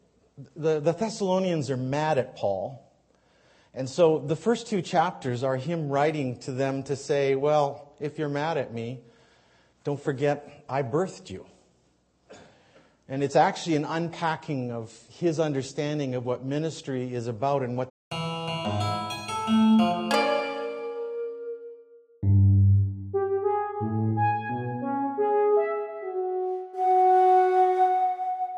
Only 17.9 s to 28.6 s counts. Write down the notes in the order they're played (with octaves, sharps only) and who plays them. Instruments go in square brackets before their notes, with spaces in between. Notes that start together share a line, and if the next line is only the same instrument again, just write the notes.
[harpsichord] E3
E3
G#2
E4
G#5
A4
A3
F3
[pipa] C#4 D5 [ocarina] A#4
[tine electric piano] G2
[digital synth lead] G4
G#4
A2
G#5
B2
C#4
G#4
E5
[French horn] F#4
[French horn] F#4 [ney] F#5